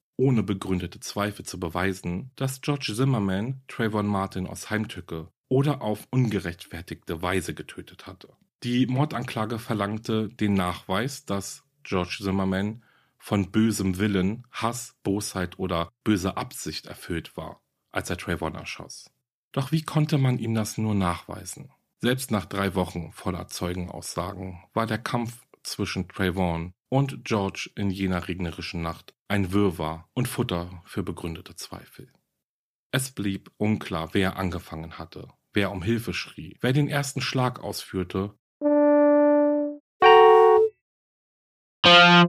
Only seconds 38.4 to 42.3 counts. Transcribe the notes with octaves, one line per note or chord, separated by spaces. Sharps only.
D4
F#4 A4 G5 A#5
F3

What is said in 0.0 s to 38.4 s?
ohne begründete Zweifel zu beweisen, dass George Zimmerman Trayvon Martin aus Heimtücke oder auf ungerechtfertigte Weise getötet hatte. Die Mordanklage verlangte den Nachweis, dass George Zimmerman von bösem Willen, Hass, Bosheit oder böser Absicht erfüllt war, als er Trayvon erschoss. Doch wie konnte man ihm das nur nachweisen? Selbst nach drei Wochen voller Zeugenaussagen war der Kampf zwischen Trayvon und George in jener regnerischen Nacht ein Wirrwarr und Futter für begründete Zweifel. Es blieb unklar, wer angefangen hatte wer um Hilfe schrie, wer den ersten Schlag ausführte